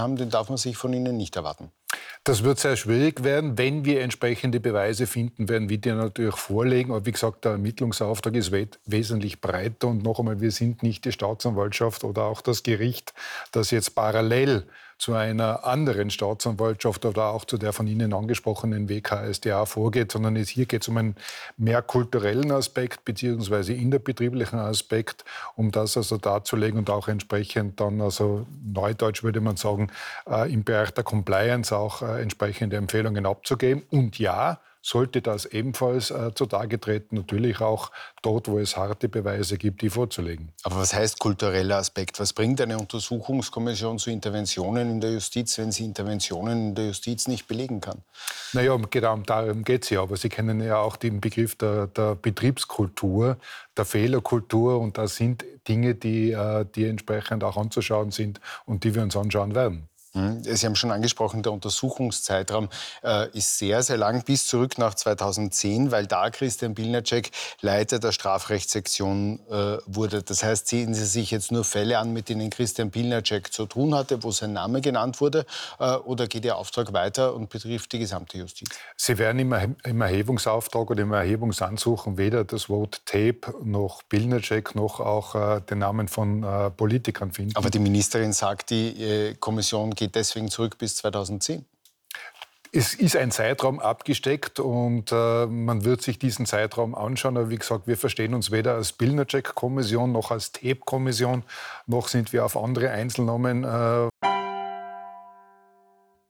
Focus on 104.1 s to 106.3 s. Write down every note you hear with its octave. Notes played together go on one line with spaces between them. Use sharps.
G3 F5 G5 B5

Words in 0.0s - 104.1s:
haben, den darf man sich von Ihnen nicht erwarten. Das wird sehr schwierig werden. Wenn wir entsprechende Beweise finden, werden wir die natürlich vorlegen. Aber wie gesagt, der Ermittlungsauftrag ist wesentlich breiter. Und noch einmal, wir sind nicht die Staatsanwaltschaft oder auch das Gericht, das jetzt parallel zu einer anderen Staatsanwaltschaft oder auch zu der von Ihnen angesprochenen WKSDA vorgeht, sondern es, hier geht es um einen mehr kulturellen Aspekt beziehungsweise innerbetrieblichen Aspekt, um das also darzulegen und auch entsprechend dann, also neudeutsch würde man sagen, äh, im Bereich der Compliance auch äh, entsprechende Empfehlungen abzugeben. Und ja, sollte das ebenfalls äh, zutage treten, natürlich auch dort, wo es harte Beweise gibt, die vorzulegen. Aber was heißt kultureller Aspekt? Was bringt eine Untersuchungskommission zu Interventionen in der Justiz, wenn sie Interventionen in der Justiz nicht belegen kann? Naja, genau darum geht es ja. Aber Sie kennen ja auch den Begriff der, der Betriebskultur, der Fehlerkultur. Und das sind Dinge, die, äh, die entsprechend auch anzuschauen sind und die wir uns anschauen werden. Hm, Sie haben schon angesprochen, der Untersuchungszeitraum äh, ist sehr, sehr lang, bis zurück nach 2010, weil da Christian Bilnacek Leiter der Strafrechtssektion äh, wurde. Das heißt, sehen Sie sich jetzt nur Fälle an, mit denen Christian Bilnacek zu tun hatte, wo sein Name genannt wurde, äh, oder geht Ihr Auftrag weiter und betrifft die gesamte Justiz? Sie werden im, im Erhebungsauftrag oder im Erhebungsansuchen weder das Wort Tape noch Bilnacek noch auch den Namen von Politikern finden. Aber die Ministerin sagt, die Kommission geht deswegen zurück bis 2010? Es ist ein Zeitraum abgesteckt und äh, man wird sich diesen Zeitraum anschauen. Aber wie gesagt, wir verstehen uns weder als Billnercheck-Kommission noch als TEP-Kommission, noch sind wir auf andere Einzelnamen äh,